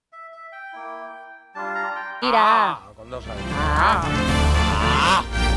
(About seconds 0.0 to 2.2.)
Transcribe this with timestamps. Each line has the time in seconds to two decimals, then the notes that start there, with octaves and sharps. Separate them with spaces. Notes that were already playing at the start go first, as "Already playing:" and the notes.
0.12 E5
0.32 E5
0.52 G5
0.73 A#3 E4
1.55 G3 D4 F4 A5
1.75 A#5
1.96 G5